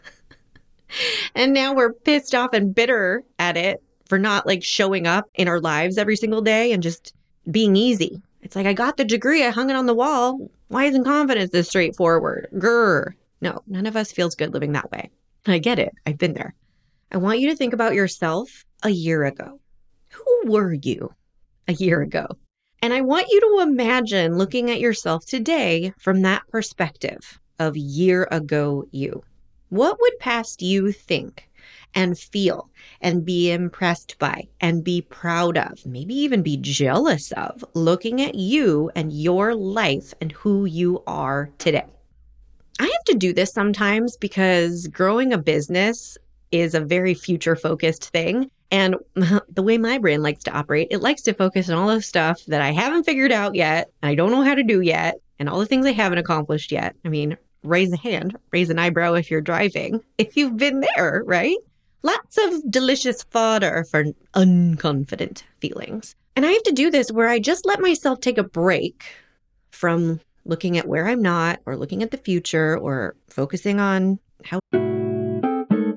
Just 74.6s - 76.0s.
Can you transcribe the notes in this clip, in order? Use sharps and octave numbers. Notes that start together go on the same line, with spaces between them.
C2 A2 E4 F#4
C4 G#4 A4 G5
G#3 A3 D#4 A4 A#4 C#5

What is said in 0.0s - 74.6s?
and now we're pissed off and bitter at it for not like showing up in our lives every single day and just being easy. It's like, I got the degree, I hung it on the wall. Why isn't confidence this straightforward? Grr. No, none of us feels good living that way. I get it. I've been there. I want you to think about yourself a year ago. Who were you a year ago? And I want you to imagine looking at yourself today from that perspective of year ago you. What would past you think and feel and be impressed by and be proud of, maybe even be jealous of looking at you and your life and who you are today? I have to do this sometimes because growing a business is a very future focused thing. And the way my brain likes to operate, it likes to focus on all the stuff that I haven't figured out yet, I don't know how to do yet, and all the things I haven't accomplished yet. I mean, raise a hand, raise an eyebrow if you're driving, if you've been there, right? Lots of delicious fodder for unconfident feelings. And I have to do this where I just let myself take a break from looking at where I'm not or looking at the future or focusing on how